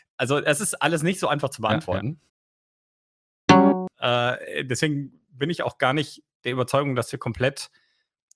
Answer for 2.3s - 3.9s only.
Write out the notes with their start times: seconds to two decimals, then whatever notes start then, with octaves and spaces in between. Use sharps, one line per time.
3.49 F#3 G3 C#4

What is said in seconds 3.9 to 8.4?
Äh, deswegen bin ich auch gar nicht der Überzeugung, dass wir komplett